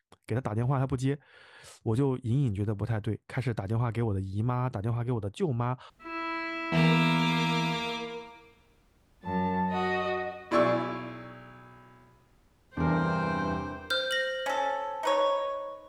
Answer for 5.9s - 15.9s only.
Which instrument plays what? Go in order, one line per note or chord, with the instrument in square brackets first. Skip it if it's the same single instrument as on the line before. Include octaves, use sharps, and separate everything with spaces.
[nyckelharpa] E4
[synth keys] E2 [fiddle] A#3 D6
[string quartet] F#2 A5
F#4 D#5
[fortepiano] B1 E4 G#4 D5 C#6 E6
[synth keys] E2 [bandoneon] G2 C3 E3 [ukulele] D4 A#4 [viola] C5 G5
[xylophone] C5 F6 G6
A#6 F#7
[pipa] C#4 A4
D#4 B4 C#5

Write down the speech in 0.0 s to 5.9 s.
给他打电话，他不接，我就隐隐觉得不太对。开始打电话给我的姨妈，打电话给我的舅妈。